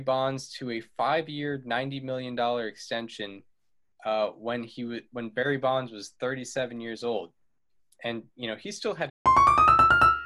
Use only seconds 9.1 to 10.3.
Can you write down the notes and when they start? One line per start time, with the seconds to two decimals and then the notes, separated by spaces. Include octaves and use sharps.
9.26 C6
9.37 C#6
9.47 D6
9.58 D#6
9.68 E6
9.79 E6
9.90 F6
10.01 E6